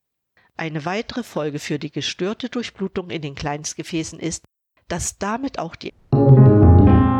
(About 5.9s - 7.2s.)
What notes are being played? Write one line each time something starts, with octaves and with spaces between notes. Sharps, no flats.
A#2 C#3
C3
G#3
G#2
F2 A#2
G2
F2 C4